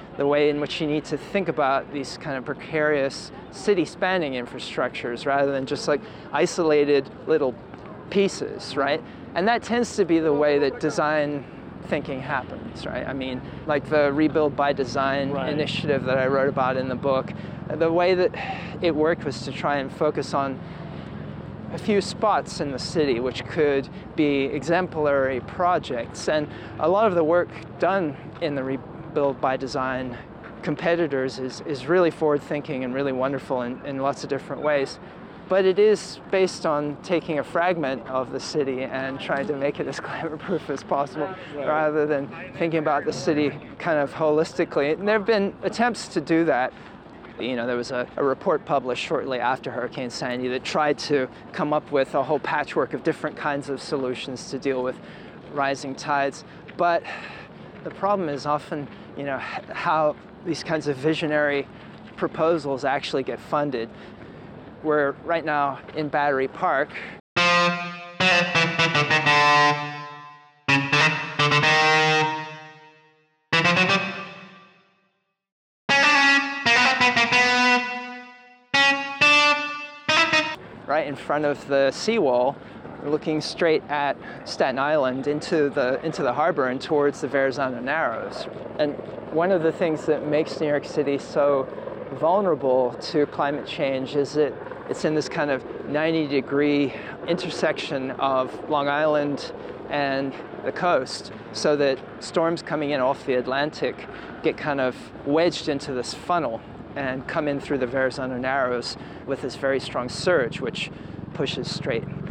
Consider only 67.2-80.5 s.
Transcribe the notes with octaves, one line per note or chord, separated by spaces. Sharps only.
F3
F#3
F3
E3
E3
D3
D#3
D3
C#3
D3
D#3
D3
D3
D#3
E3
F3
F#3
G3
C#4
D4
C#4
A#3
B3
C4
B3
A#3
B3
C#4
D4
D#4
E4
D#4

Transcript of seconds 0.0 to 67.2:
the way in which you need to think about these kind of precarious city spanning infrastructures rather than just like isolated little pieces, right? And that tends to be the way that design thinking happens, right? I mean, like the Rebuild by Design right. initiative that I wrote about in the book, the way that it worked was to try and focus on a few spots in the city which could be exemplary projects. And a lot of the work done in the Rebuild by Design competitors is, is really forward thinking and really wonderful in, in lots of different ways. But it is based on taking a fragment of the city and trying to make it as climate proof as possible rather than thinking about the city kind of holistically. And there have been attempts to do that you know, there was a, a, report published shortly after Hurricane Sandy that tried to come up with a whole patchwork of different kinds of solutions to deal with rising tides. But the problem is often, you know, how these kinds of visionary proposals actually get funded. We're right now in Battery Park,